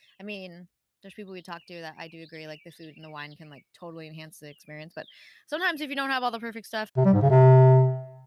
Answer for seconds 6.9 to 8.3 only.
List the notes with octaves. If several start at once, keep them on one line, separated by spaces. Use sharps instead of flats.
C3
G3
G#2
C#3
C3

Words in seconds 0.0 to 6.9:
I mean, there's people we talk to that I do agree like the food and the wine can like totally enhance the experience. But sometimes if you don't have all the perfect stuff